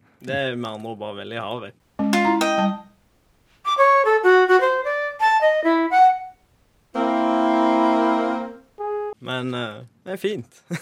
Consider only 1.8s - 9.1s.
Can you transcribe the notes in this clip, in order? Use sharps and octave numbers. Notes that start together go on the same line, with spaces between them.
G#3 C#4
F4
E4 A#5
D#5 G5
G3 A5
D6
C#5
A4
F#4
F#4
C5
D5
A5
D#5
E4
F#5
A#3 C4 E4
G#4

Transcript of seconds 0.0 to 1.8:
Det er med andre ord bare veldig harry.